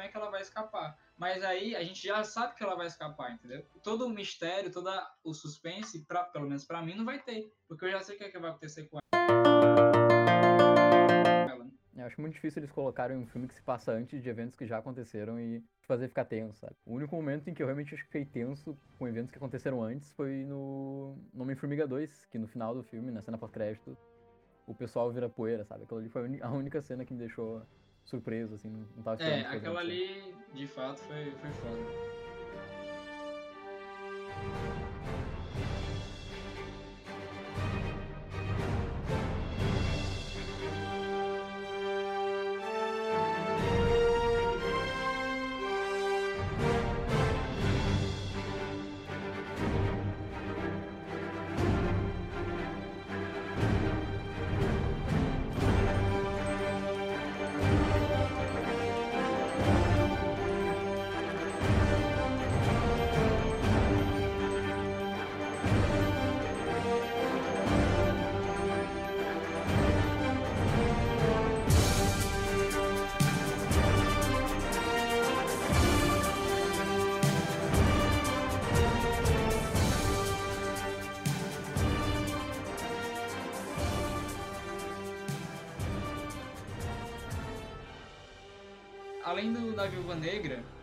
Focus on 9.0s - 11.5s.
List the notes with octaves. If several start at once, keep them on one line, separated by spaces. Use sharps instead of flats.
F4
A#2
D4
A#2
A#2
A#2
F4
F3
F4
D4
F4
F3
F3
F3